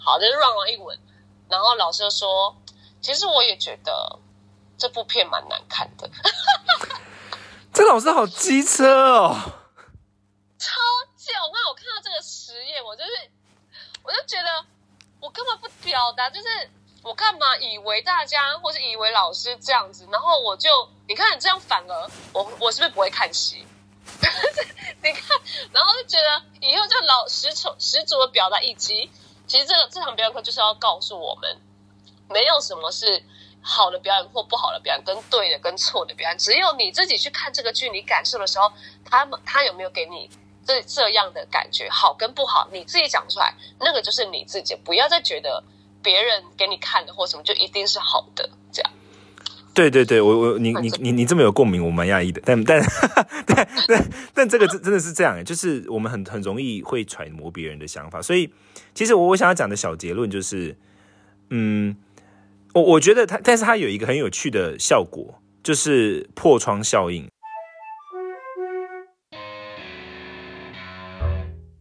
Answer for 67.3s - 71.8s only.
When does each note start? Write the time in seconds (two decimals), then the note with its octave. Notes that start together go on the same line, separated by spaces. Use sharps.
67.42 A5
67.56 E5
67.79 A5
67.97 D6
68.12 F#4
68.34 C5
68.54 F#4
68.86 F#4
69.33 D#4 C5
69.77 C3 F#3
70.74 F#2
71.20 B1 E2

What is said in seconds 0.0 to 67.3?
好，就是乱王一文，然后老师就说，其实我也觉得这部片蛮难看的。这老师好机车哦，超贱！我刚我看到这个实验，我就是，我就觉得我根本不表达，就是我干嘛以为大家或是以为老师这样子，然后我就你看你这样反而我我是不是不会看戏？你看，然后就觉得以后就老十足十足的表达，以及其实这个这堂表演课就是要告诉我们，没有什么是。好的表演或不好的表演，跟对的跟错的表演，只有你自己去看这个剧，你感受的时候，他们他有没有给你这这样的感觉，好跟不好，你自己讲出来，那个就是你自己，不要再觉得别人给你看的或什么就一定是好的，这样。对对对，我我你你你你这么有共鸣，我蛮讶异的，但但但但但这个真真的是这样，就是我们很很容易会揣摩别人的想法，所以其实我我想要讲的小结论就是，嗯。我我觉得它，但是它有一个很有趣的效果，就是破窗效应。